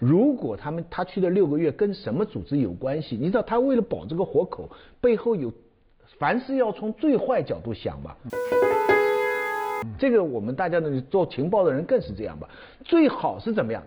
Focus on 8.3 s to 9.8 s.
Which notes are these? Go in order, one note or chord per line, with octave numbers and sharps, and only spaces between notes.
B4
B4
G#4
A4
G#4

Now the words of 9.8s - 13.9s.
这个我们大家呢做情报的人更是这样吧。最好是怎么样？